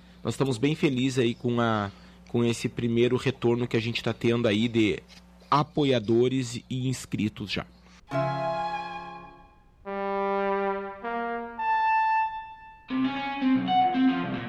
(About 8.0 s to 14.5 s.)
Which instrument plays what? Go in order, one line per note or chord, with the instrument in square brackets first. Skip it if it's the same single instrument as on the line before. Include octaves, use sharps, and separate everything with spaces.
[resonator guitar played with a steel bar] C#3 F3 E5 [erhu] G#5
[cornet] G3
A#3
A5
[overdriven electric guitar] C3
C#4
C#4
C4
B1
F#5
A#2
C4
F3
C2
A#2